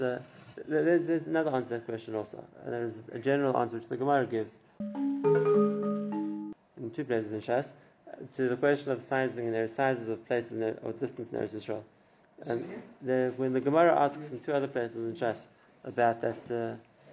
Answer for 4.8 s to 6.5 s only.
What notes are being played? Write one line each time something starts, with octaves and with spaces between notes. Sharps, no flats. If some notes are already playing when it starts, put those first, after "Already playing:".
Already playing: G#3
C#4
D#3 G#4
B4
G#4
G#3
G#3
D#4